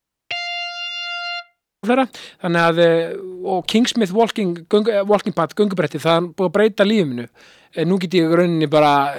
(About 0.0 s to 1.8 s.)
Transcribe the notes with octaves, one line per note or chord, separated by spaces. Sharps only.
F5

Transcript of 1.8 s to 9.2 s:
og þannig að uh, og Kingsmith Walking, göng, eh, walking Pad göngubretti það er búið að breyta lífinu uh, nú get ég rauninni bara